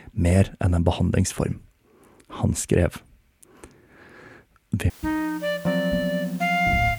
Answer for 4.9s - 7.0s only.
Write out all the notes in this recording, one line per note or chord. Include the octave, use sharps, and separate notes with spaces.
F3 D#4
D5
F3 F#3 C4 D5
B3
F5
D1 A#1